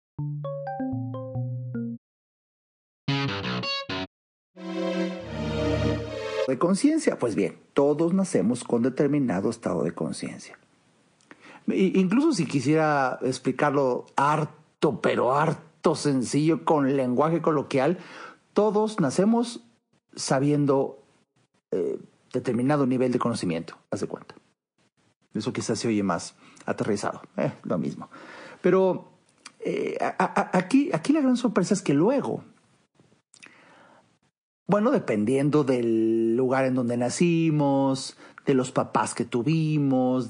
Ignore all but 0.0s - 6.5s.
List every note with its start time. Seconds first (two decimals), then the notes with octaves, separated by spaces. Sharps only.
0.19 D3
0.44 C#5
0.67 G5
0.80 C4
0.93 A#2
1.14 C5
1.35 B2
1.75 A#3
3.08 C#3
3.28 G2
3.43 B1
3.63 C#5
3.89 F#2
4.54 F#3 E4 C5
5.18 D#2 A2 D4 A#4 D#5
6.01 A4 C5 C#5 D#5